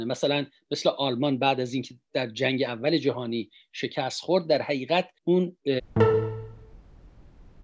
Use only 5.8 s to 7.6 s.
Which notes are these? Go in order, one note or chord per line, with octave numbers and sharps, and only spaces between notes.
A2 A4